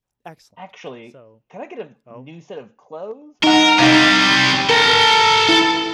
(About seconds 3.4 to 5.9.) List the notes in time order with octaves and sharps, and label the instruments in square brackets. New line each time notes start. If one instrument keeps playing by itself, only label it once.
[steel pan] D#4 F#5 [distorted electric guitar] A#4
[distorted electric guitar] C3 G3 [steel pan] D#4 F5 A#5
[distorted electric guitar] A4 A#5 [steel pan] A#4
[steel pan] E4